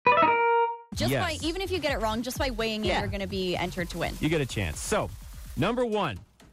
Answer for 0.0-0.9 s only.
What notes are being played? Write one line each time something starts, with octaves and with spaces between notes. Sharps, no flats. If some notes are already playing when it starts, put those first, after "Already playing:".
B4
D5
E5
D#4
A#4